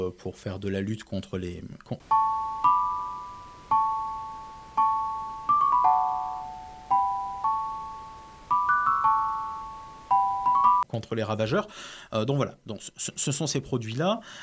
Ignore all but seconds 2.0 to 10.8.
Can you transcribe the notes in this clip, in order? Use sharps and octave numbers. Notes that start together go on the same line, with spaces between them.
A5 C#6
B5 D6
A5 C#6
A5 C#6
D6
C#6
B5
F#5 A5
G5 B5
A5 C#6
B5 D6
D6 F#6
C#6 E6
A5 C#6
G5 B5
B5
C#6
B5 D6